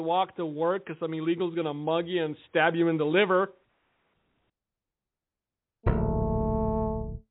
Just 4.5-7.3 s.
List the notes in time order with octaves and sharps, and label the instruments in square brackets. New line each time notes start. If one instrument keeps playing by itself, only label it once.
[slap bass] D1 A#1 [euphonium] A3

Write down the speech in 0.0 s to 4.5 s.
walk to work because some illegal's going to mug you and stab you in the liver,